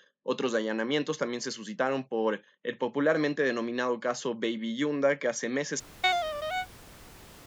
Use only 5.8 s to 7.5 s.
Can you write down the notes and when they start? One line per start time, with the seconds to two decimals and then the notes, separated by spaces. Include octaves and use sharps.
6.04 F#5
6.13 F5
6.23 D#5
6.33 D5
6.42 D#5
6.51 F#5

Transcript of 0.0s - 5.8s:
Otros allanamientos también se suscitaron por el popularmente denominado caso Baby Yunda, que hace meses